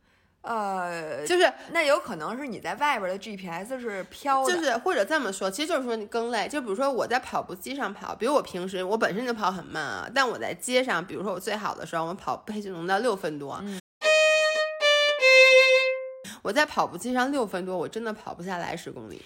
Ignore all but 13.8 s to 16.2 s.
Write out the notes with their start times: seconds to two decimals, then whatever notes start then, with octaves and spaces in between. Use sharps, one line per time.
14.03 D#5
14.82 D5
15.21 C5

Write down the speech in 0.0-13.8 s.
呃，就是那有可能是你在外边的 GPS 是飘的，就是或者这么说，其实就是说你更累。就比如说我在跑步机上跑，比如我平时我本身就跑很慢啊，但我在街上，比如说我最好的时候，我跑配速能到六分多。